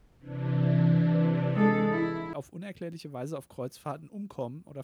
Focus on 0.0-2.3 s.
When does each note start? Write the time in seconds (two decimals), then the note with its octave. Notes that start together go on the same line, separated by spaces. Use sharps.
0.18 C3 E3 D4
1.54 G#3 A4
1.92 E4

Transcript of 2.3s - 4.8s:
auf unerklärliche Weise auf Kreuzfahrten umkommen oder